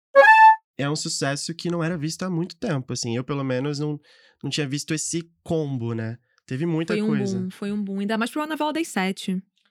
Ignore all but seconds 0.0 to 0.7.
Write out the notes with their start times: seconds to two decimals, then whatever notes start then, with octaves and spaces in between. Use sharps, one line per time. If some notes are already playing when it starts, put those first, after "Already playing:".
0.16 C#5
0.22 G#5
0.27 A5